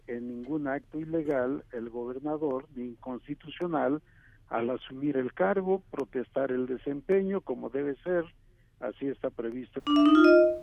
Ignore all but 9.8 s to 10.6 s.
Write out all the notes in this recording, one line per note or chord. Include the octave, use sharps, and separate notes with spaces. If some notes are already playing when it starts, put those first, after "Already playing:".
D4
E5
D#4
F4
D#5